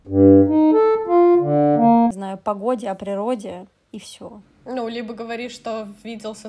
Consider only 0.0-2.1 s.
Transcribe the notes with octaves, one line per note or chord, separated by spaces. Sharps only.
G2
D#4
A4
F4
D3
A#3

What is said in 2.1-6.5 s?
знаю, погоде, о природе, и все. Ну, либо говоришь, что виделся